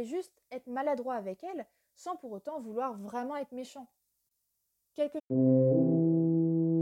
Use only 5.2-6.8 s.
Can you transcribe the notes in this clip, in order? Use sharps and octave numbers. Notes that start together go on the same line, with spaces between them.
C3
E3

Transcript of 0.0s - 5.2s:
juste être maladroits avec elle, sans pour autant vouloir vraiment être méchants. Quelque